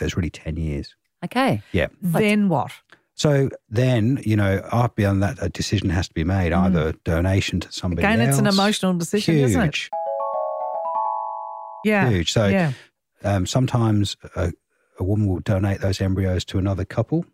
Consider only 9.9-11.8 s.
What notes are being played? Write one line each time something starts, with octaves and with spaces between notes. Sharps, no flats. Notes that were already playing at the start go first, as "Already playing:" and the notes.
E5 G#5
C#5 E5
A5 C#6
D#5 F#5
F#5 A5
E5 G#5
G#5 B5
A5 C#6
G#5 B5